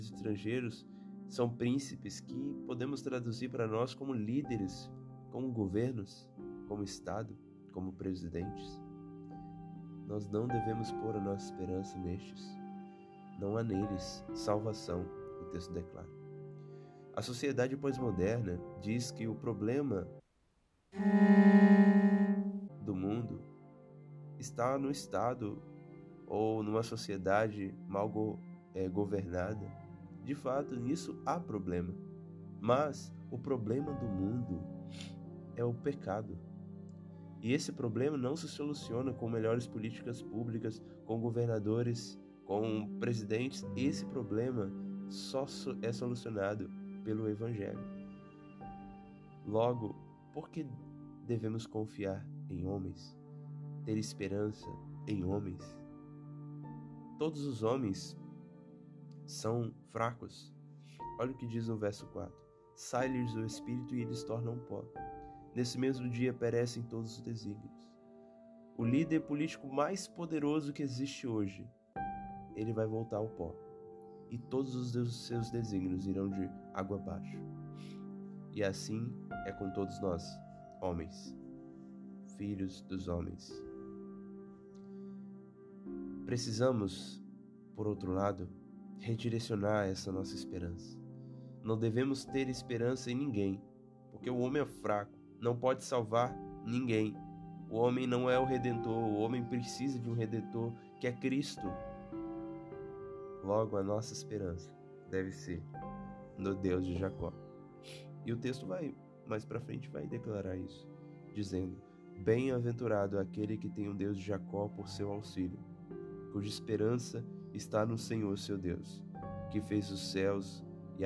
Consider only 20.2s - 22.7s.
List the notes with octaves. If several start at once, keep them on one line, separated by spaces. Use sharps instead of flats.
G3 G#3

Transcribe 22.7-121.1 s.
do mundo está no Estado ou numa sociedade mal go é, governada de fato, nisso há problema. Mas o problema do mundo é o pecado. E esse problema não se soluciona com melhores políticas públicas, com governadores, com presidentes. Esse problema só é solucionado pelo Evangelho. Logo, por que devemos confiar em homens? Ter esperança em homens? Todos os homens são fracos. Olha o que diz no verso 4: Sai-lhes o espírito e eles tornam pó. Nesse mesmo dia perecem todos os desígnios. O líder político mais poderoso que existe hoje, ele vai voltar ao pó. E todos os seus desígnios irão de água abaixo. E assim é com todos nós, homens, filhos dos homens. Precisamos, por outro lado, redirecionar essa nossa esperança. Não devemos ter esperança em ninguém, porque o homem é fraco, não pode salvar ninguém. O homem não é o redentor, o homem precisa de um redentor que é Cristo. Logo, a nossa esperança deve ser no Deus de Jacó. E o texto vai mais para frente vai declarar isso, dizendo: Bem-aventurado aquele que tem o Deus de Jacó por seu auxílio, cuja esperança está no Senhor seu Deus, que fez os céus e